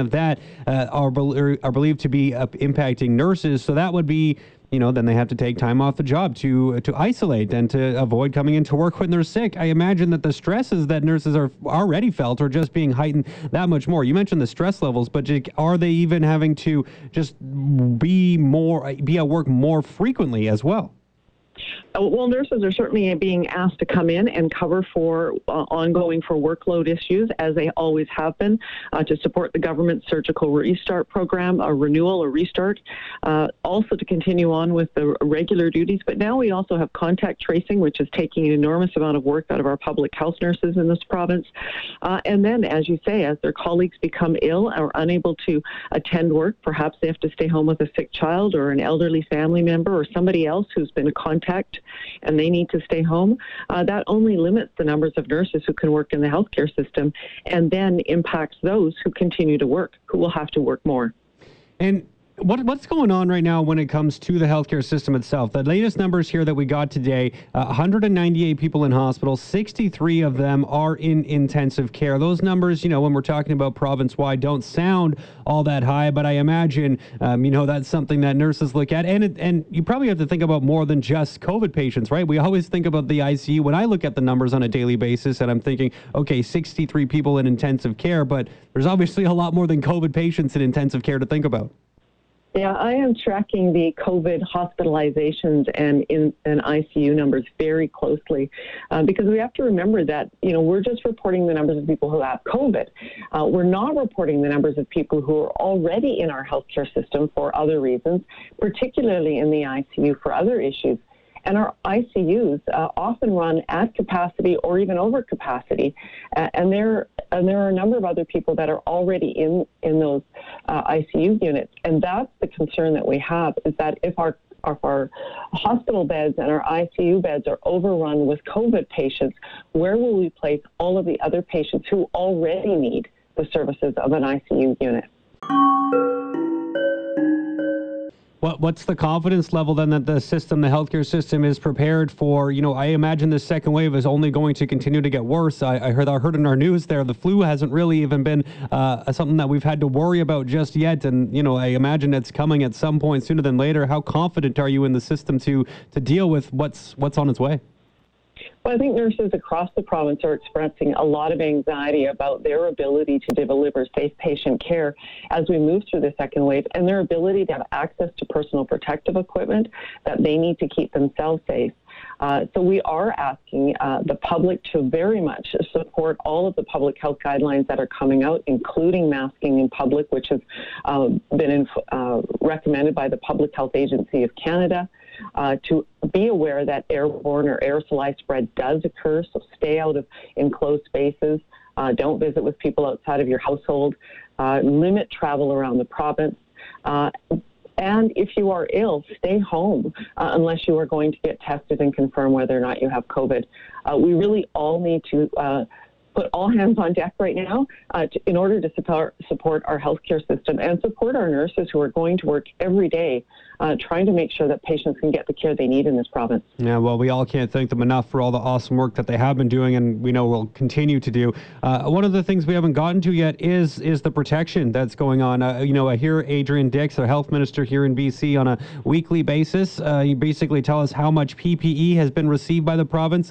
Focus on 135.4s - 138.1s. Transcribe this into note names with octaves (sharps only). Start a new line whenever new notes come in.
D6
C#4 C#6
B4
E4
C#5
D#4
C#5